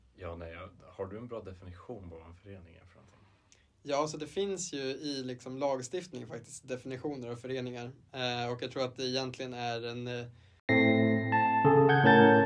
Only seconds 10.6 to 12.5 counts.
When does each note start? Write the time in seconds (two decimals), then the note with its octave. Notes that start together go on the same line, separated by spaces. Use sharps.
10.69 A2 A3 C4 A#6 C7
11.32 A5
11.65 C#3 G#4 A4
11.89 F#5 G6 G#6
12.04 A2 C#4 A#4 A5 G6 A6